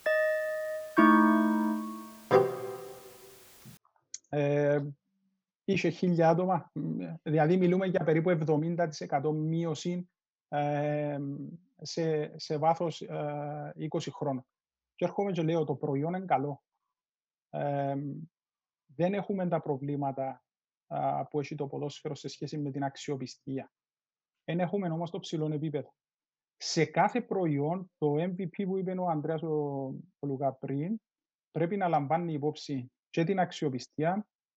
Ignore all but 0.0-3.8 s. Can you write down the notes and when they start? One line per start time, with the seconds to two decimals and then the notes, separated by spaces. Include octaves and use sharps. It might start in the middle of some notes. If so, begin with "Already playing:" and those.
0.06 D#5 A6
0.97 A3 D#4 E4 C#6 G6
2.31 C3 D#3 B3 C4 F#4 G4